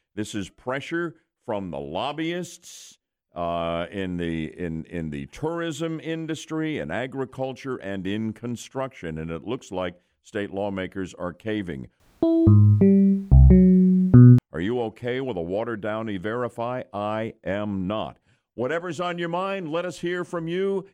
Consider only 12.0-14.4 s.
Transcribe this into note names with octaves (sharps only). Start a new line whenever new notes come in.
E4
G#2
G3
C2
F#3
B2